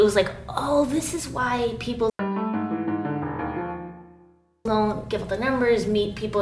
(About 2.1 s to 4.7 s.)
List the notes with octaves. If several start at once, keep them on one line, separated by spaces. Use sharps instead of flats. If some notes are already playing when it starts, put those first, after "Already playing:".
G3
A3
G#2
E3
G#2
D3
E1
D#2
F3